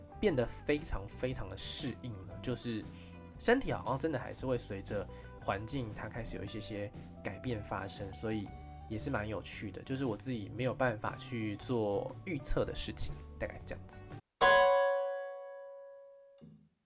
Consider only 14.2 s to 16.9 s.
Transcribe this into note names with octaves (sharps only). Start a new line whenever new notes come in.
B4 C#5 F#5 C6 C#6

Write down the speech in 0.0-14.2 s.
变得非常非常的适应了，就是身体好像真的还是会随着环境它开始有一些些改变发生，所以。也是蛮有趣的，就是我自己没有办法去做预测的事情，大概是这样子。